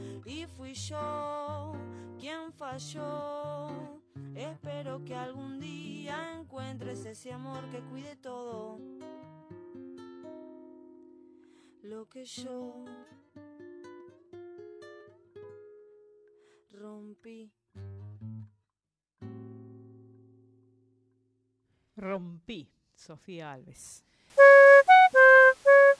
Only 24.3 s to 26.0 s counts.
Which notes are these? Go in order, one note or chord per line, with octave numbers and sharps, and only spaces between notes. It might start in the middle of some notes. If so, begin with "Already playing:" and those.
C#5
F#5
C5
C#5